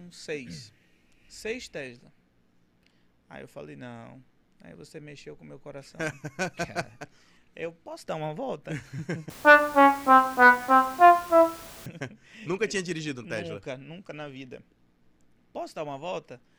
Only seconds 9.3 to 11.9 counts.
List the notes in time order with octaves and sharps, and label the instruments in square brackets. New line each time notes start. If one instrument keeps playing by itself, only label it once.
[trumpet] D4
C#4
C4
B3
C4
F4
E4